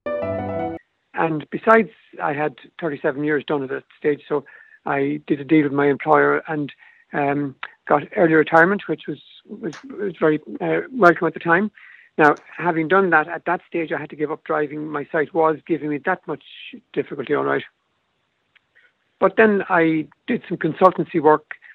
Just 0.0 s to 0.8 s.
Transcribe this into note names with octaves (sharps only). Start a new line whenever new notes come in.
B3 D5
G2 E5
B3 F#5
E5
E3 F#5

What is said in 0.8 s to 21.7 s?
And besides, I had 37 years done at that stage. So I did a deal with my employer and um, got early retirement, which was was, was very uh, welcome at the time. Now, having done that, at that stage, I had to give up driving. My sight was giving me that much difficulty, all right. But then I did some consultancy work.